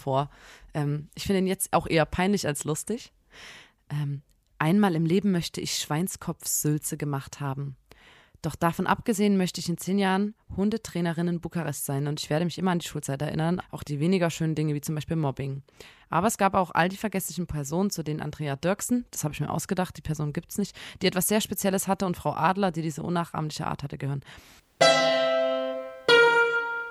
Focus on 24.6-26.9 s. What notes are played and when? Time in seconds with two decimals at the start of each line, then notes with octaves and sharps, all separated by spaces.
24.81 C4 E5
26.08 A#4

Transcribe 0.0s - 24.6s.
vor. Ähm, ich finde ihn jetzt auch eher peinlich als lustig. Ähm, einmal im Leben möchte ich Schweinskopfsülze gemacht haben. Doch davon abgesehen möchte ich in zehn Jahren Hundetrainerin in Bukarest sein und ich werde mich immer an die Schulzeit erinnern, auch die weniger schönen Dinge wie zum Beispiel Mobbing. Aber es gab auch all die vergesslichen Personen, zu denen Andrea Dirksen, das habe ich mir ausgedacht, die Person gibt's nicht, die etwas sehr Spezielles hatte und Frau Adler, die diese unnachahmliche Art hatte, gehören.